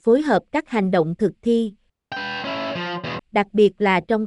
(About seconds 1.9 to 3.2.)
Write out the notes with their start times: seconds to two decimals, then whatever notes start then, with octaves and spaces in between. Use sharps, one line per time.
2.12 B4 G5
2.44 C#4 E4
2.76 F3
3.04 E2 B2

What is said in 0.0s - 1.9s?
phối hợp các hành động thực thi,